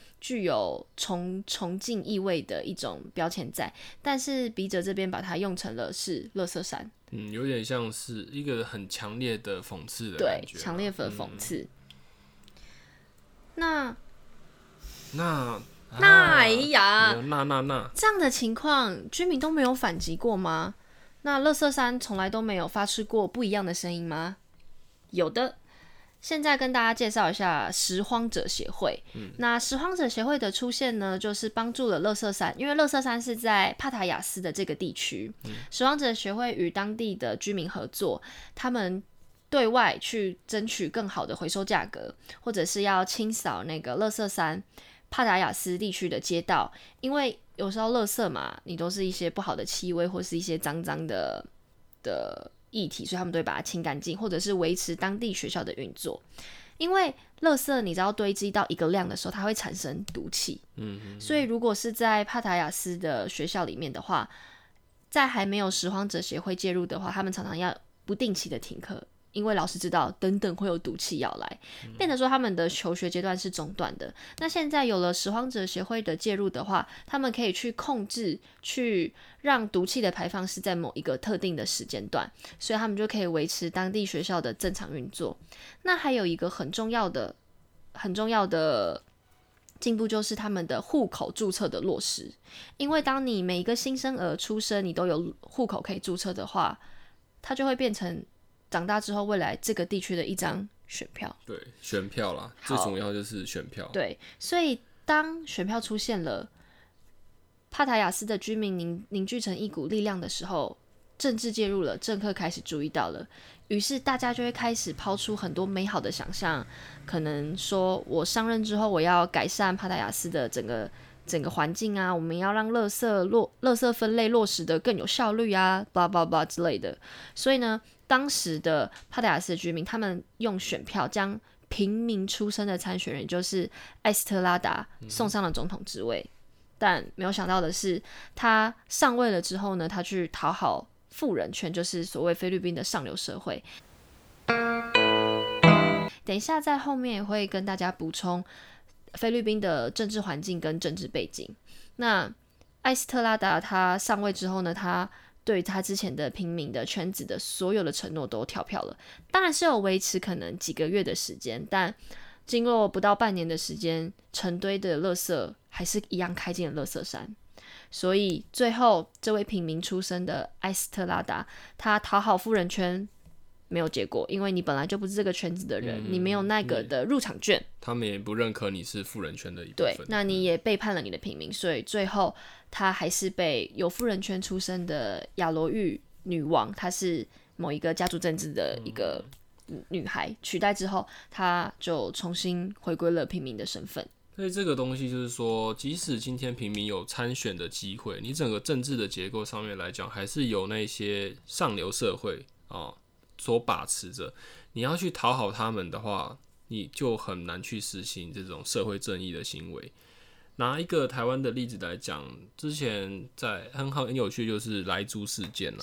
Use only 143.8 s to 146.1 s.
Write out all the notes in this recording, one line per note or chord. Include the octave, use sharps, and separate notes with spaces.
A#3
A2 B4
G2 E3 G#3 E4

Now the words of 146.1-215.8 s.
等一下在后面也会跟大家补充菲律宾的政治环境跟政治背景。那艾斯特拉达他上位之后呢，他对他之前的平民的圈子的所有的承诺都跳票了。当然是有维持可能几个月的时间，但经过不到半年的时间，成堆的垃圾还是一样开进了垃圾山。所以最后，这位平民出身的埃斯特拉达，他讨好富人圈没有结果，因为你本来就不是这个圈子的人，你没有那个的入场券，他们也不认可你是富人圈的一部对分。，那你也背叛了你的平民，所以最后他还是被有富人圈出身的亚罗玉女王，她是某一个家族政治的一个女孩取代之后，她就重新回归了平民的身份。所以这个东西就是说，即使今天平民有参选的机会，你整个政治的结构上面来讲，还是有那些上流社会啊所把持着。你要去讨好他们的话，你就很难去实行这种社会正义的行为。拿一个台湾的例子来讲，之前在很好很有趣，就是莱猪事件啦。